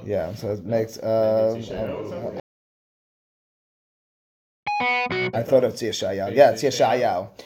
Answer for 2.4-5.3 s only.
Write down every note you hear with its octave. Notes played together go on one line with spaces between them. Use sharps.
G#5
B3
B1 F#4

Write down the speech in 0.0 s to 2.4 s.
Yeah, so it makes. Uh, Maybe.